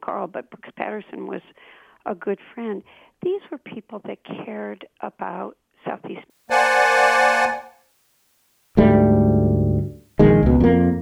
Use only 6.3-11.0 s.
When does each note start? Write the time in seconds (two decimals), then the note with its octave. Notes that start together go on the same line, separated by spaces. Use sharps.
6.50 A#3 C5 D5 F#5 G#5 A5
8.77 D2 G#2 G3 A3
10.19 A#1 D#3 G#3
10.43 C#2 B2
10.60 F2 A#3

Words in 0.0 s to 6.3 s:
Carl, but Brooks Patterson was a good friend. These were people that cared about Southeast